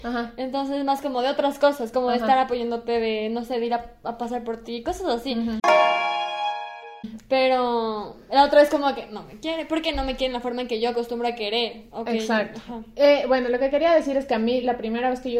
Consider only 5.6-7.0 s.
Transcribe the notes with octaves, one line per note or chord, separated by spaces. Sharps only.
F4 A#4 D#5 G#5 C#6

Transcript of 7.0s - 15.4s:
Pero la otra es como que no me quiere, porque no me quiere en la forma en que yo acostumbro a querer. Ok, Exacto. Eh, bueno, lo que quería decir es que a mí la primera vez que yo